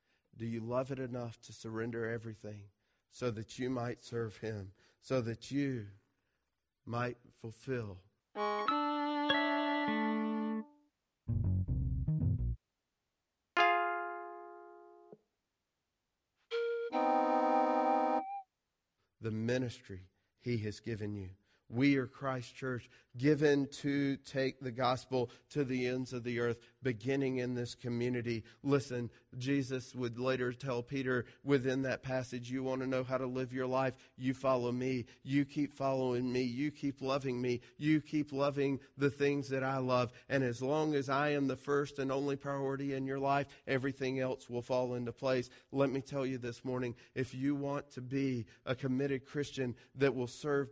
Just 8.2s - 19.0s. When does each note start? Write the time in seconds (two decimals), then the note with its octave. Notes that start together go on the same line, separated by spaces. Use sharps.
8.36 G#3 C#6
8.68 D4 E6
9.30 C#5 E5
9.88 A3
11.29 F#1 A#2
11.44 F#1 F#2
11.67 D#1 A#1 C3
12.08 D#3
12.20 F#2 A#2 D#3 B3
12.39 A#1
13.57 F4 G#4 F5
16.51 A#4
16.92 B3 C4 D#4 G5